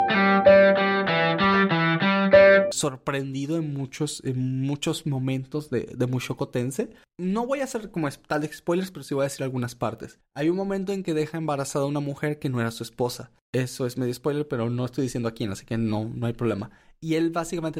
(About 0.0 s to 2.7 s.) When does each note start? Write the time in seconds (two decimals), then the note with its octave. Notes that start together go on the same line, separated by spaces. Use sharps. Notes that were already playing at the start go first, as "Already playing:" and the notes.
Already playing: G5
0.10 A3
0.14 G3
0.46 G3 D5
0.77 G3
1.08 E3
1.40 G3
1.71 E3
2.01 G3
2.33 G3 D5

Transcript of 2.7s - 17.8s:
sorprendido en muchos, en muchos momentos de, de Mushoku. No voy a hacer como tal de spoilers, pero sí voy a decir algunas partes. Hay un momento en que deja embarazada a una mujer que no era su esposa. Eso es medio spoiler, pero no estoy diciendo a quién, así que no, no hay problema. Y él básicamente